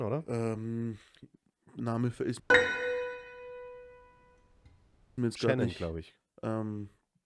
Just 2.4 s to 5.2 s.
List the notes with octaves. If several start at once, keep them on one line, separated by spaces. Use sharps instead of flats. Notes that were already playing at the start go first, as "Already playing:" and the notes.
B4 F#6 A#6